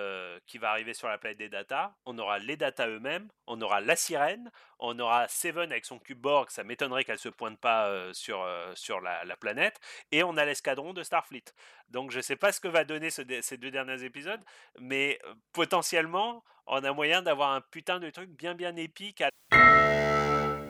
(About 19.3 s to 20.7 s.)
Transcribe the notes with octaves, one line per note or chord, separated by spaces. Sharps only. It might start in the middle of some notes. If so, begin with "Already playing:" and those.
D2 E5 A#6 C7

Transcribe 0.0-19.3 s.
qui va arriver sur la planète des Data. On aura les Data eux-mêmes, on aura la sirène, on aura Seven avec son cube Borg, ça m'étonnerait qu'elle se pointe pas euh, sur, euh, sur la, la planète, et on a l'escadron de Starfleet. Donc je sais pas ce que va donner ce ces deux derniers épisodes, mais euh, potentiellement, on a moyen d'avoir un putain de truc bien bien épique à